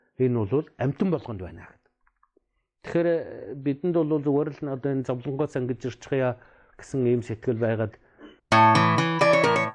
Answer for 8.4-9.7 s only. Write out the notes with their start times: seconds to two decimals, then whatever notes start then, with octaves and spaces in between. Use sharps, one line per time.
8.52 A2 C#5
8.75 E3
8.98 E3
9.21 E3 D5
9.33 C#5
9.43 A2 A#4
9.56 C#5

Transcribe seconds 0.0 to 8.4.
энэ бол амтан болгонд байна гэд. Тэгэхээр бидэнд бол зүгээр л одоо энэ зовлонгоос ангиж ирч байгаа гэсэн ийм сэтгэл байгаад